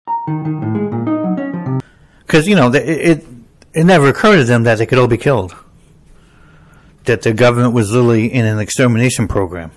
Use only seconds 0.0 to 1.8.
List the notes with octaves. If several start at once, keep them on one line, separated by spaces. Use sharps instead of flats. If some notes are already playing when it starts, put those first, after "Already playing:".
A#5
D#3
D#3
A2
G#3
A#2
D#4
F#3
C#4
F3
C3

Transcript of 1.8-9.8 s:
Because, you know, it, it, it never occurred to them that they could all be killed. That the government was literally in an extermination program.